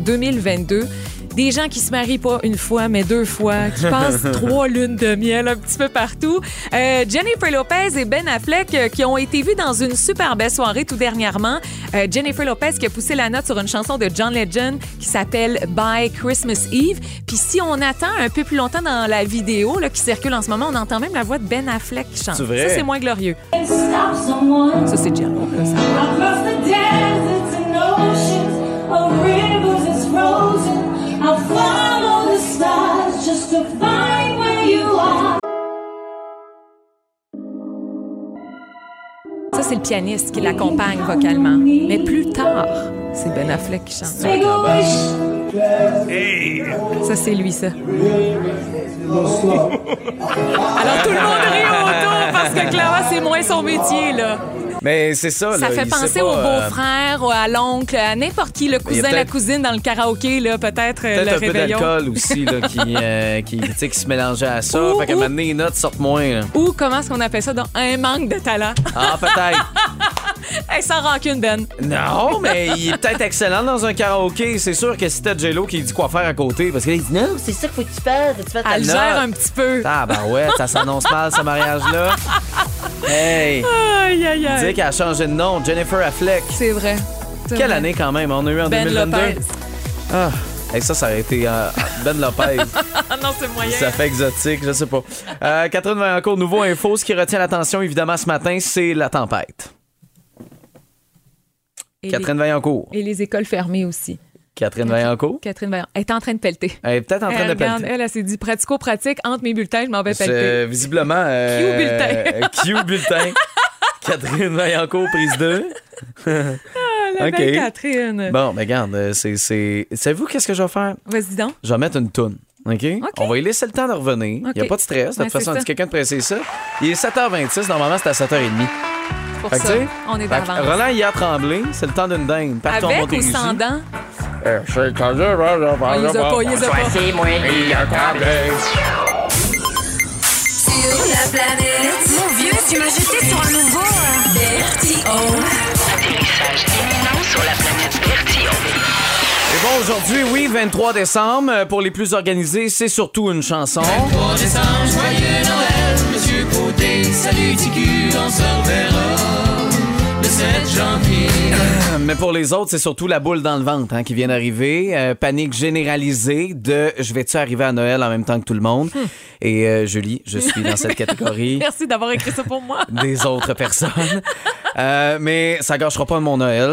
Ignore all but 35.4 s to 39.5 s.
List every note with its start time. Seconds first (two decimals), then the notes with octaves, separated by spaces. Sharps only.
35.43 E4 G#4 E5 F5
37.33 G#3 C4 D4 D#4
38.35 F5 B5
39.25 D#4 E4 G4